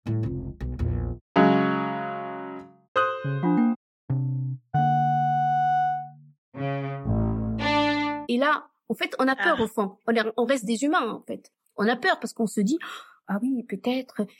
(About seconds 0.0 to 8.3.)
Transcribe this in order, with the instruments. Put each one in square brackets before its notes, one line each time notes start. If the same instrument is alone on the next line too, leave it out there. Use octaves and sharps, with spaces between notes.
[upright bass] A2 G3
F1 C#2
B1
A#1 E2
[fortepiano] C#3 F#3 G#3
[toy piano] F#4 A4 [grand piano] C5 D#6 F#6
[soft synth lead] C#3
[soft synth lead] F3 [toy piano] D4 F4 F#5
[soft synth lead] A#3 [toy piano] G5
[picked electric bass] C3 D4
[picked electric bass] D3 A#3 [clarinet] F#5
[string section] C#3
A1
D4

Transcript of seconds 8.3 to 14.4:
Et là, en fait, on a peur Ah. au fond. On, est- on reste des humains, en fait. On a peur parce qu'on se dit ah oui, peut-être.